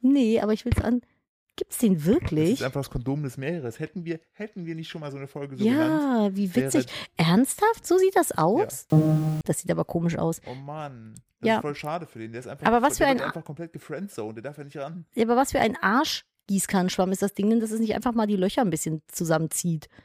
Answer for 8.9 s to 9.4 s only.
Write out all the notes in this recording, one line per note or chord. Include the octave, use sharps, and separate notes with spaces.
D#3